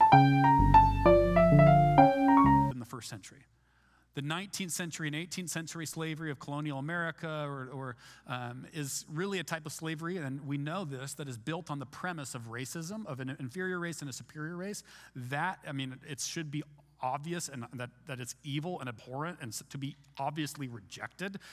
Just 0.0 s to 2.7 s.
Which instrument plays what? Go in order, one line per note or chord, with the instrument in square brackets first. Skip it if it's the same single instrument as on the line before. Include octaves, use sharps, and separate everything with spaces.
[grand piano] A5
[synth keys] C#3 [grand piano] G5
[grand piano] A#5
[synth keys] G1
[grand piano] A5
[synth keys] F3 [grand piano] D5
[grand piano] E5
[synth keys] D3
[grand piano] E5
F5
[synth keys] C#4 [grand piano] G5
[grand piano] A#5
C#6
[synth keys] C#2 [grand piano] A#5